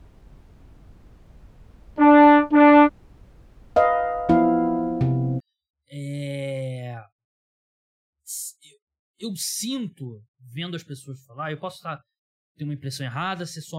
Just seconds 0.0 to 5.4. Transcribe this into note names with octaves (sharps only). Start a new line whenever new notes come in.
D4
D4
B4 D#5 F5
F3 B3 E4 F5
C3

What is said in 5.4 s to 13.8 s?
É... Eu, eu, sinto, vendo as pessoas falar, eu posso estar ter uma impressão errada, ser só